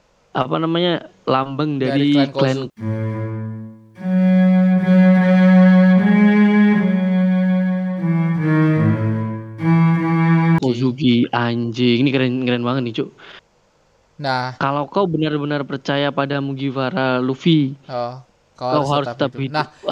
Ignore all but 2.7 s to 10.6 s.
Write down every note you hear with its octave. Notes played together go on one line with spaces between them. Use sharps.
A2
F#3
F#3
F#3
G#3
F#3
E3
D#3
A2
E3
E3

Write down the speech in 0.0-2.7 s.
apa namanya lambang Dari dari, klan Kozuki.